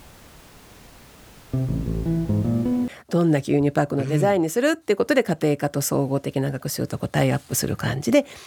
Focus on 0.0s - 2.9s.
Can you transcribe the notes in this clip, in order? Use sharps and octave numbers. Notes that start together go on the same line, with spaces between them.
C3
A1
A1
E3
G#2
A#2
B3